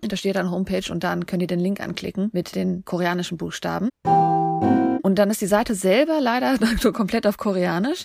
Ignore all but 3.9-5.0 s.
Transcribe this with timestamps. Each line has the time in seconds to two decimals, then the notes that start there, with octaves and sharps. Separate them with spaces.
4.05 E3 G4 F5
4.61 A#3 C4 E4 F#4